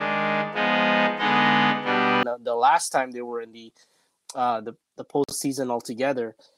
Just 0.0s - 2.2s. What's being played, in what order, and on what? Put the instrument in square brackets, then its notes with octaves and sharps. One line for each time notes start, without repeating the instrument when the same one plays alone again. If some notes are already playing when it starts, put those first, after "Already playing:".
Already playing: [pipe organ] D#3 G#3 D4
F3 G#3 B3 D#4
D3 G#3 B3 D#4 D#5
B2 G3 B3 D4